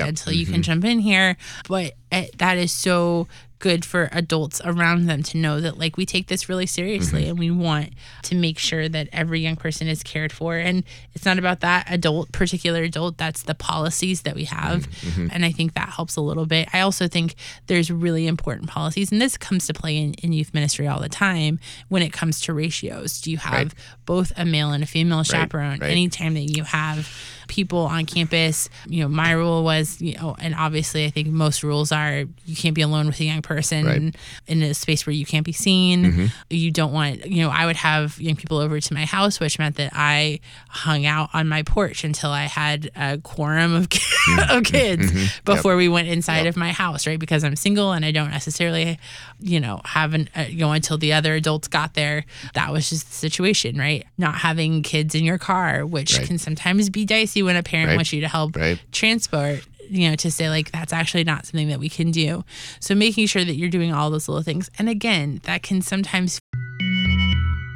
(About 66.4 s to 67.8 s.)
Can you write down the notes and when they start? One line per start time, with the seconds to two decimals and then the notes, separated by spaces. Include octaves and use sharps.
66.53 B2
66.80 F#3
67.05 E2
67.32 B2